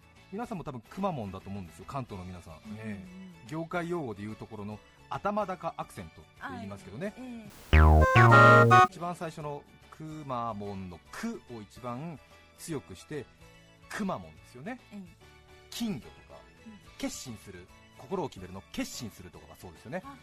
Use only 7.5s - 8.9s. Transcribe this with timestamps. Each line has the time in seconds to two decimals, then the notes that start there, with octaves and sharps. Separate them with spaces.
7.73 D#2
8.01 C5
8.16 A#2 F#4 F#5
8.31 G#3 C#4 D#5
8.71 F#4 F#5 D#6